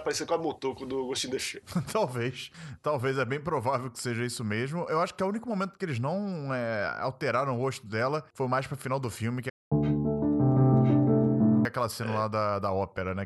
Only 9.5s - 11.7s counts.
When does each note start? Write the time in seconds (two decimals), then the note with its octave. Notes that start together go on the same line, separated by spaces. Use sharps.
9.72 D2
9.88 D2
10.05 A3
10.22 D4
10.39 C3
10.56 C3
10.72 A2
10.90 D4
11.07 A3
11.23 A3
11.40 A2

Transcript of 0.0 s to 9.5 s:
ela parecer com a Motoko do Ghost in the Shell. talvez, talvez é bem provável que seja isso mesmo eu acho que é o único momento que eles não é, alteraram o rosto dela foi mais pro final do filme, que